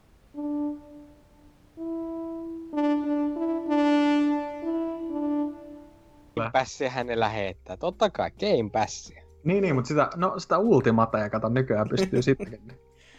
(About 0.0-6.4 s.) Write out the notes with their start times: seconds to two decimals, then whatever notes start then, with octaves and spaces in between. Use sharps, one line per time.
0.35 D4
1.78 E4
2.73 D4
3.04 D4
3.36 E4
3.68 D4
4.63 E4
5.11 D4